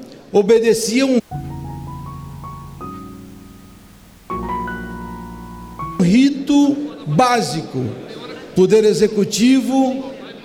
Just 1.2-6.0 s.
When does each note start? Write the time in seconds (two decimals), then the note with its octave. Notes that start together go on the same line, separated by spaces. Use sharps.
1.31 F#1 E2 C#3 E3 F#5
1.50 A#5
1.64 G#5
1.68 A#5
1.87 B5
2.06 C#6
2.44 C#6
2.81 G#2 F#3 C#4 D#6
4.30 A#1 A#2 F#3 C#6
4.43 A#5
4.49 B5
4.67 F#6
5.79 E3 C#6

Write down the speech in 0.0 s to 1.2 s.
obedecia um